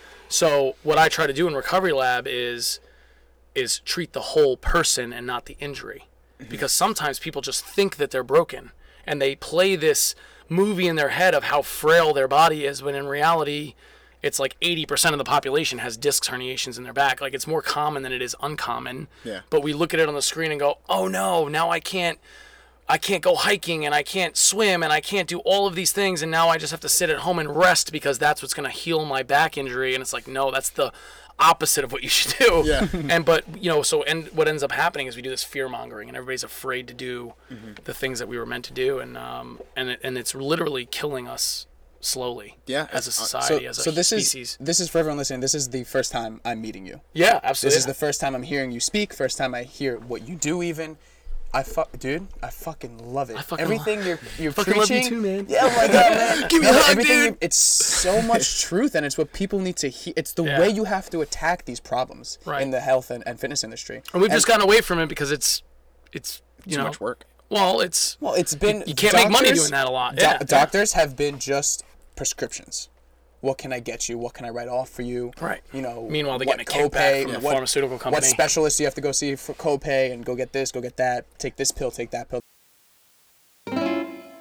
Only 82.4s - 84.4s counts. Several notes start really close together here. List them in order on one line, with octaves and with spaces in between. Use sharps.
A#4 C4 E4 C#4 F4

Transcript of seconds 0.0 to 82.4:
So what I try to do in recovery lab is is treat the whole person and not the injury. Mm-hmm. Because sometimes people just think that they're broken and they play this movie in their head of how frail their body is when in reality it's like 80% of the population has disc herniations in their back. Like it's more common than it is uncommon. Yeah. But we look at it on the screen and go, "Oh no, now I can't I can't go hiking and I can't swim and I can't do all of these things and now I just have to sit at home and rest because that's what's going to heal my back injury and it's like no that's the opposite of what you should do Yeah. and but you know so and what ends up happening is we do this fear mongering and everybody's afraid to do Mm-hmm. the things that we were meant to do and um and it, and it's literally killing us slowly Yeah, as a uh, society So, as a so this species is this is for everyone listening. This is the first time I'm meeting you. yeah absolutely This is the first time I'm hearing you speak. First time I hear what you do. Even, I fuck, dude. I fucking love it. I fucking Everything you're you're fucking love you preaching. too, man. Yeah, oh my god, man. Give me a hug, everything dude. it's so much truth, and it's what people need to hear. It's the Yeah. way you have to attack these problems Right. in the health and, and fitness industry. and we've just gotten away from it because it's it's you Too know much work. well it's Well, it's been you can't make money doing that a lot. do- Yeah. doctors have been just prescriptions. What can I get you? What can I write off for you? Right. You know. Meanwhile, they're what getting a kickback from the what, pharmaceutical What specialist do you have to go see for copay and go get this, go get that, take this pill, take that pill.